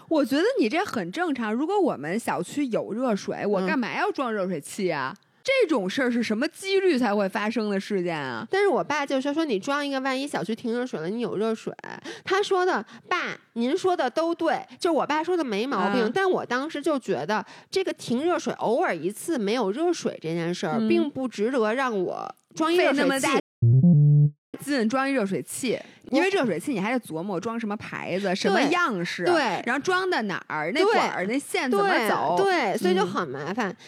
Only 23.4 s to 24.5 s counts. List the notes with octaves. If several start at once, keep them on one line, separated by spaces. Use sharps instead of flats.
A#2
C3
F3
D3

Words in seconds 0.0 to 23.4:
我觉得你这很正常。如果我们小区有热水，我嗯干嘛要装热水器啊？这种事儿是什么几率才会发生的事件啊？但是我爸就说说你装一个，万一小区停热水了，你有热水。他说的爸，您说的都对，就是我爸说的没毛病。嗯但我当时就觉得这个停热水偶尔一次没有热水这件事儿，嗯并不值得让我装一热水费那么大。